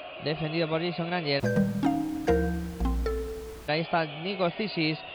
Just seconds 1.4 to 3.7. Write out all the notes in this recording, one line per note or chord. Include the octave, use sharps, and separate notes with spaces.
A#2 G#3 B4 D5 G6
D#3 G3
C#4 D#4 F5
D2 F3 E4 A#4 F5 G6
A#1 C4
A4